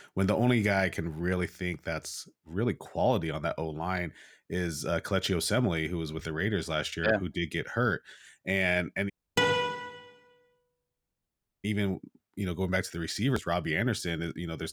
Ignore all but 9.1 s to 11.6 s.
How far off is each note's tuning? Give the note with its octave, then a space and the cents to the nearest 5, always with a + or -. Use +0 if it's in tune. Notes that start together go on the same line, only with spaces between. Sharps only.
B4 -10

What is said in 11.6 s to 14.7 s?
even you know going back to the receivers, Robbie Anderson, uh, you know, there's